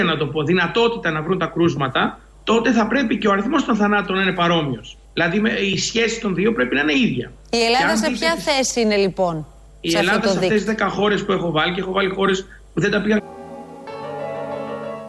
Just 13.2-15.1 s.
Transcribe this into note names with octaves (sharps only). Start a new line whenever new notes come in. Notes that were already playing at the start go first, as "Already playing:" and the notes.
Already playing: E2 E3 A#3 C#4 G4
G2 D3 A3 C#4 A4 C#5
A#4 D5
C#5 E5
A#4 D5
A4 C#5
A#4 D5
C#5 E5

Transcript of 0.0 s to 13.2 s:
να το πω, δυνατότητα να βρουν τα κρούσματα, τότε θα πρέπει και ο αριθμός των θανάτων να είναι παρόμοιος. Δηλαδή, η σχέση των δύο πρέπει να είναι ίδια. Η Ελλάδα σε ποια θέση είναι λοιπόν, Η σε Ελλάδα σε αυτές τις 10 χώρες που έχω βάλει και έχω βάλει χώρες που δεν τα πήγαν